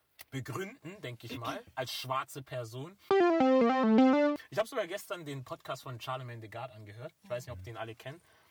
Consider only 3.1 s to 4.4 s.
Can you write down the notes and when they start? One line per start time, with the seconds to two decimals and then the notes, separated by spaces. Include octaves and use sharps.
3.11 G4
3.20 F4
3.30 E4
3.40 C4
3.61 A#3
3.69 C4
3.83 A3
3.98 C4
4.13 D4